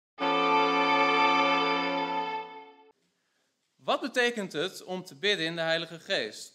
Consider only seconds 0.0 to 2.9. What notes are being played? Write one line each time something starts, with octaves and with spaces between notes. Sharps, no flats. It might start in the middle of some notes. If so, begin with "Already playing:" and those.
F3 B3 C#4 A4 D6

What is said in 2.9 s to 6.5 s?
Wat betekent het om te bidden in de Heilige Geest?